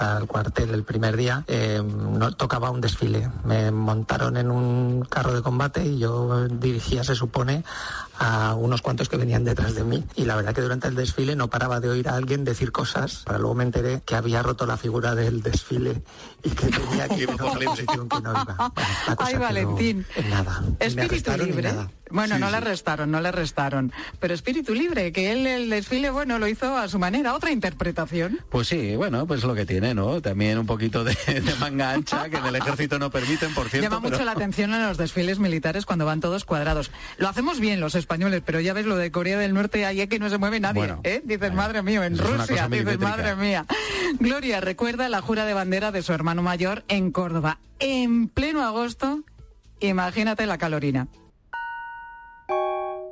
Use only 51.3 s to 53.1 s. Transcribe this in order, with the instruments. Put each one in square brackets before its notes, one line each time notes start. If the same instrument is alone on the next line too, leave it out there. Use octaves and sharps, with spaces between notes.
[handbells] A#5 F#6
[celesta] F#4 D#5 [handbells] G5 G#5 C#6